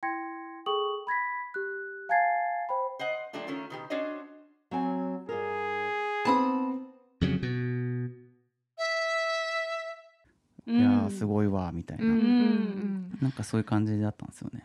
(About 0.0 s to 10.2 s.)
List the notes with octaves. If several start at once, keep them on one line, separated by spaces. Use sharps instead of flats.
E4 G5 C6 G#6 A#6 C#7
G#4 A4 G5 C#6 D#6 F#7
B5 G#6 A#6 B6
G4 F#6
F5 G#5 A5 G#6 A6 C7
C5 G5 B5
C5 D#5 F#5
F3 G3 A3 A#3 D4 F4
D#3 A3 C#4 F4 A#4
B2 D#3 G4
C#4 D4 F#4 C5 C#5 D#5
F#3 C4 G#5
G2 G#4 A#4
B3 C4 D#4 A5 B5 D#6
F2 C#3 F#3
B2
E5